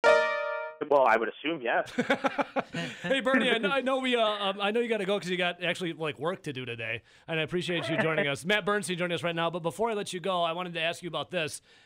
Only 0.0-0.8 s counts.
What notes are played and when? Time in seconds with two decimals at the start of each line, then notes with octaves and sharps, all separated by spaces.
0.04 A#4 D5 D#5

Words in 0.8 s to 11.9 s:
Well, I would assume yes. hey, Bernie, I know, I know we, uh, um, I know you got to go because you got actually like work to do today, and I appreciate you joining us. Matt Bernstein joining us right now. But before I let you go, I wanted to ask you about this.